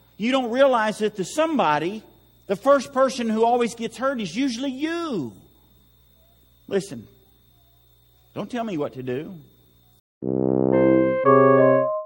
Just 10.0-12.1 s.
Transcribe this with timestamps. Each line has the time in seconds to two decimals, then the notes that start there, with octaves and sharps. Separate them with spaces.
10.23 C2
10.73 E4 C5
11.25 C3 G#4 C#5 C#6 D6
11.58 D#5 C6